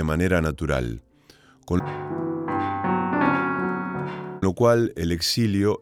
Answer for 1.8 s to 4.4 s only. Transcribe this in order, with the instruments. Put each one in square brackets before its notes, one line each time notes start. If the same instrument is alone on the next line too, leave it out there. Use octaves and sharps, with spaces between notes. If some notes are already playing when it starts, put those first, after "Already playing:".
Already playing: [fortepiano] D2 G2
E3
G2
F#3
D4
D2 C#4
F#3
D2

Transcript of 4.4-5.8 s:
lo cual el exilio